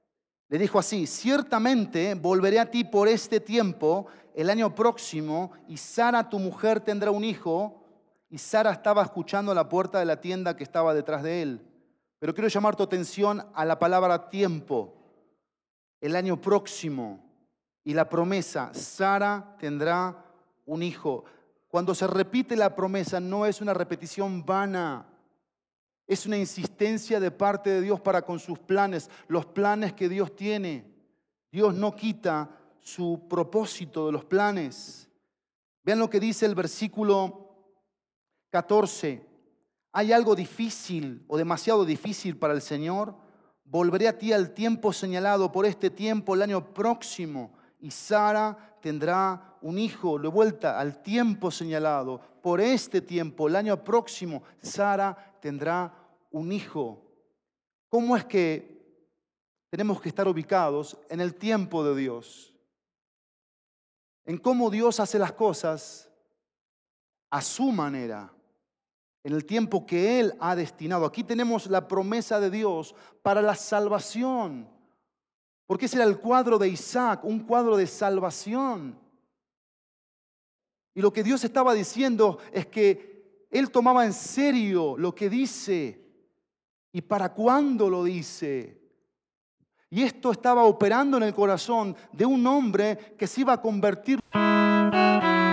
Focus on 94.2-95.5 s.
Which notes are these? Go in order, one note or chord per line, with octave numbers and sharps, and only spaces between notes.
G#3 E4
G#3 F#4
F#3 E4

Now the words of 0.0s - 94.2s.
le dijo así, ciertamente volveré a ti por este tiempo, el año próximo, y Sara, tu mujer, tendrá un hijo y Sara estaba escuchando a la puerta de la tienda que estaba detrás de él. Pero quiero llamar tu atención a la palabra tiempo, el año próximo y la promesa, Sara tendrá un hijo. Cuando se repite la promesa no es una repetición vana, es una insistencia de parte de Dios para con sus planes, los planes que Dios tiene. Dios no quita su propósito de los planes. Vean lo que dice el versículo 14. ¿Hay algo difícil o demasiado difícil para el Señor? Volveré a ti al tiempo señalado por este tiempo, el año próximo, y Sara tendrá un hijo. De vuelta al tiempo señalado, por este tiempo, el año próximo, Sara tendrá un hijo. ¿Cómo es que tenemos que estar ubicados en el tiempo de Dios? en cómo Dios hace las cosas a su manera, en el tiempo que Él ha destinado. Aquí tenemos la promesa de Dios para la salvación, porque ese era el cuadro de Isaac, un cuadro de salvación. Y lo que Dios estaba diciendo es que Él tomaba en serio lo que dice y para cuándo lo dice. Y esto estaba operando en el corazón de un hombre que se iba a convertir